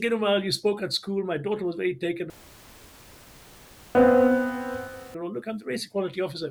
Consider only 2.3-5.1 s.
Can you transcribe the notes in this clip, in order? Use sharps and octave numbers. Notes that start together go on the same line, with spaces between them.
B3 C4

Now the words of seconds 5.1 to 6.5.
And all, look, I'm the race equality officer.